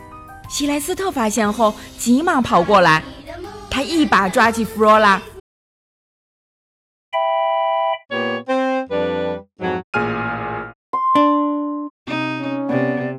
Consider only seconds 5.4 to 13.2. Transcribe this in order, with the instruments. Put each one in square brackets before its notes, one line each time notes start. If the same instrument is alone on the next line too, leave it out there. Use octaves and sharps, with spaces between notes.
[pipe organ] E5 G5 B5
[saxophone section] A#2 B3 G4 C#5
C4 C5
F2 G3 D4 B4
F2 G#2 F#3
[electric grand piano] A1 A#2 G#4 G#5 F6 D#7
[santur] C6
[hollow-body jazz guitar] D4
[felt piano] C3 [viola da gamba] D#4
[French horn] C#4
[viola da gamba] C3 [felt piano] B3 [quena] D5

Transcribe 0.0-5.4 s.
希莱斯特发现后，急忙跑过来。他一把抓起弗罗拉，